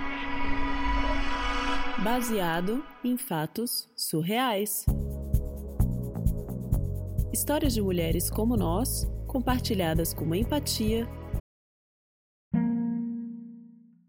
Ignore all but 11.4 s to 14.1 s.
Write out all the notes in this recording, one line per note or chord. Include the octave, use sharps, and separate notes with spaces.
F3 G#3 A#3 C4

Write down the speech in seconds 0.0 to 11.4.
Baseado em fatos surreais. Histórias de mulheres como nós, compartilhadas com empatia,